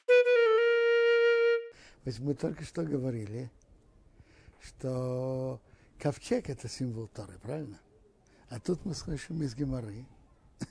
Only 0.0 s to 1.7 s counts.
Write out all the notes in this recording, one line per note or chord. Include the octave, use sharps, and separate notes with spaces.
B4
B4
A#4
A4
A#4